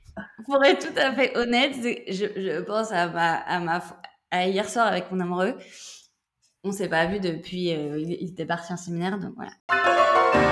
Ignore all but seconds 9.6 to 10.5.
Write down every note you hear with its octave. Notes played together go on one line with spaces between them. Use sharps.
F5 C6 E6 F#6 A6 D#7
F4 C#5
D5 E5 C#6
A#4 C5 F#5 C6
D#2 C3 G3 D5 E7